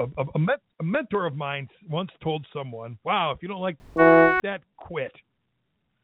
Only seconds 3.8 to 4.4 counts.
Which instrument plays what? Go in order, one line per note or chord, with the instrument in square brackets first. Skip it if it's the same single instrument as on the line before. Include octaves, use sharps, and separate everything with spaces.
[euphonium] E3 [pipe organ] F#4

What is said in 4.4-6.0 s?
that, quit."